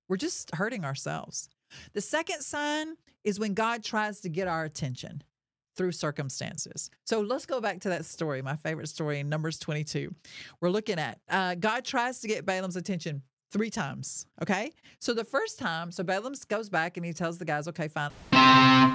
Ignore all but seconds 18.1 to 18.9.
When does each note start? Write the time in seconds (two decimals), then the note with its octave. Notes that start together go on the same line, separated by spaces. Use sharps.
18.33 C4 E5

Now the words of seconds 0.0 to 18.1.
We're just hurting ourselves. The second sign is when God tries to get our attention through circumstances. So let's go back to that story, my favorite story in Numbers 22. We're looking at uh, God tries to get Balaam's attention three times. Okay. So the first time, so Balaam goes back and he tells the guys, okay, fine,